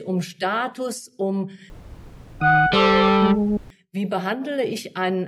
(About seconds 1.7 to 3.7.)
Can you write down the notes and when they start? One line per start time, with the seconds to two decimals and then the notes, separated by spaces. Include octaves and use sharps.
2.41 D#3 F#5 D#6
2.73 G3 A4 C5 C6 D6
3.22 G#3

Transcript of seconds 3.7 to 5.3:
wie behandle ich einen